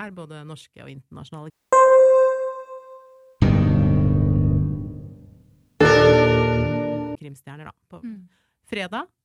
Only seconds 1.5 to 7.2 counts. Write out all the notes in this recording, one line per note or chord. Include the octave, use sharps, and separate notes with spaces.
C5
D1 G2 B2 D#3
D#2 A#2 D4 A4 A#4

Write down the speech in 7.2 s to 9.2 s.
krimstjerner da, på Mm. fredag